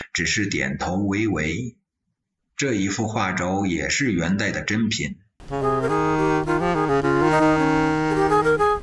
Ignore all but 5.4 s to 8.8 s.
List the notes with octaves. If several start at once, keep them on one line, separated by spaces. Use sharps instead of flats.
C#3
C3 G#4
A#4
D#3 G#4
G4
D#3 F4
F3 G4
D#3 G#4
C#3 G#4
C#3 F4
D#3
D#4
D#3
C#4
G#4
G4
G#4
A#4
G#4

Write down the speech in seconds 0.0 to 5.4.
只是点头微微。这一幅画轴也是元代的真品，